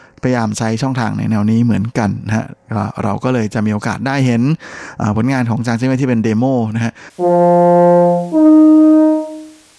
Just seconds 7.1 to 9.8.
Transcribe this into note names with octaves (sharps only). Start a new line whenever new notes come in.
F3
D#4